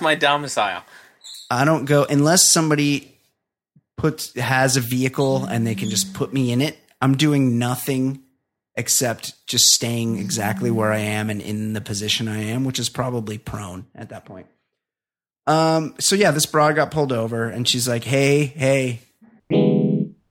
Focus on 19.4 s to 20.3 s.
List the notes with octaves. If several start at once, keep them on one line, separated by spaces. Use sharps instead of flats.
D3 E3 G3 G#3 B3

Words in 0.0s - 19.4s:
my domicile. I don't go unless somebody puts has a vehicle and they can just put me in it. I'm doing nothing except just staying exactly where I am and in the position I am, which is probably prone at that point. Um, so yeah, this broad got pulled over and she's like, Hey, hey,